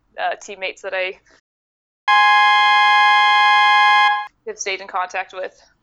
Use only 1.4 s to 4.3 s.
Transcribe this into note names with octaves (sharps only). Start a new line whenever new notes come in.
G#5 C6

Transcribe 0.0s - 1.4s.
uh, teammates that I